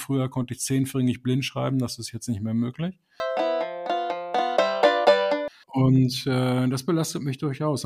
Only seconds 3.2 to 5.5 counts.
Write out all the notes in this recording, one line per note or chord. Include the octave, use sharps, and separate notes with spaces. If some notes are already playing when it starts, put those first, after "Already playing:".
Already playing: C5 E5
B3 E4
F3
B3 F4
F3
B3 F4
G3 C5 E5
D4 F4 B4 D5
G3 B4 D5
D4